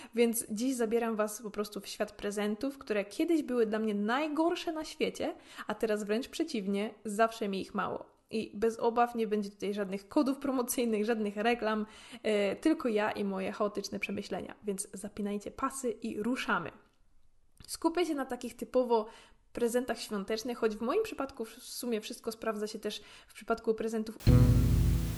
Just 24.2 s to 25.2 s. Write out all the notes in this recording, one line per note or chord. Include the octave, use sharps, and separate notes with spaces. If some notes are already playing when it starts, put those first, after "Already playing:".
A1 E2 B2